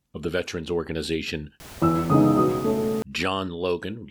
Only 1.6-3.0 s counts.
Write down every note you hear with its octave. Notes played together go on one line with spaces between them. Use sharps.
E2 E6
C#3 G#3 B3 D#4 D#6
B2 D#6
A3 C#4